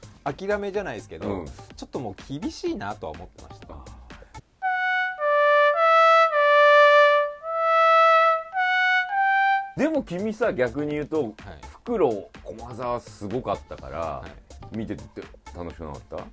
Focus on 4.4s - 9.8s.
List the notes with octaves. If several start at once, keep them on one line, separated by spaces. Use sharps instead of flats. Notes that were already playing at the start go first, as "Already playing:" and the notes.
F#5
D5
E5
D5
E5
F#5
G5